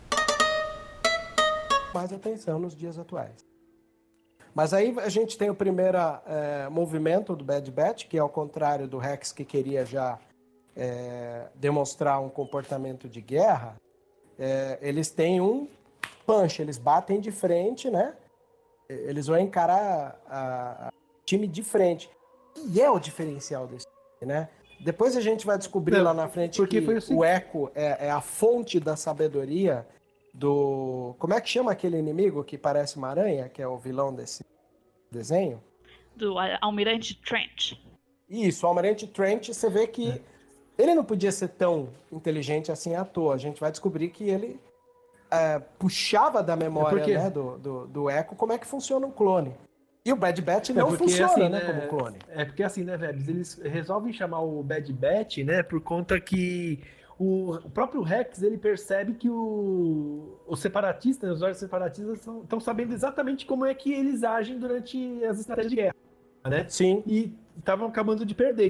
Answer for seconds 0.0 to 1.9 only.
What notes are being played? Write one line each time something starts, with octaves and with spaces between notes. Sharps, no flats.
D5
D#5
D5
D#5
E5
D#5
C#5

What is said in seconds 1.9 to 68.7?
mais atenção nos dias atuais. Mas aí a gente tem o primeiro é, movimento do Bad Batch, que é ao contrário do Rex que queria já é, demonstrar um comportamento de guerra. É, eles têm um punch, eles batem de frente, né? Eles vão encarar a, a time de frente. E é o diferencial desse time, né? Depois a gente vai descobrir Não, lá na frente que assim. o Echo é, é, a fonte da sabedoria do. Como é que chama aquele inimigo que parece uma aranha, que é o vilão desse desenho? Do Almirante Trent. Isso, o Almirante Trent, você vê que é. Ele não podia ser tão inteligente assim à toa. A gente vai descobrir que ele é, puxava da memória né, do, do, do Echo como é que funciona um clone. E o Bad Batch é não é funciona, assim, né, né, como clone. É porque assim, né, Vebs, eles resolvem chamar o Bad Batch, né, por conta que o, o próprio Rex, ele percebe que o, os separatistas, os olhos separatistas estão sabendo exatamente como é que eles agem durante as estratégias de guerra, né? Sim. E estavam acabando de perder.